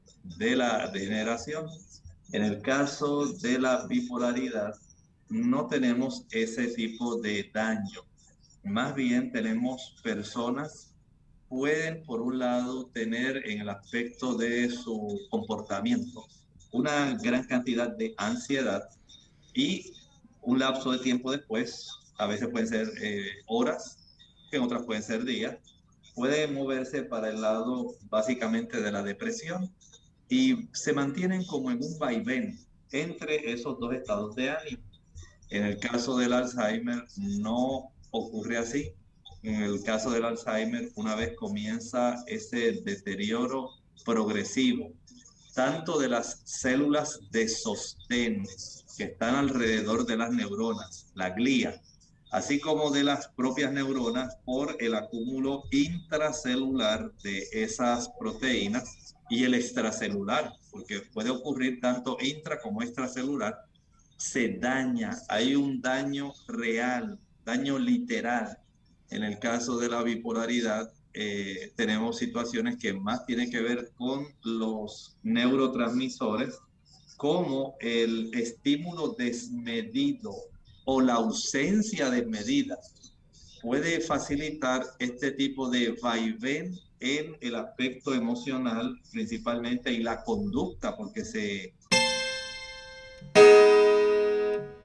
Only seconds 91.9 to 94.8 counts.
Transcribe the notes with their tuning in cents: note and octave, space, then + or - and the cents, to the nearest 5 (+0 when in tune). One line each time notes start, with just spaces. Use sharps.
C5 +0 A5 +0 C6 +10
G#3 +10 B3 +10 D#4 +20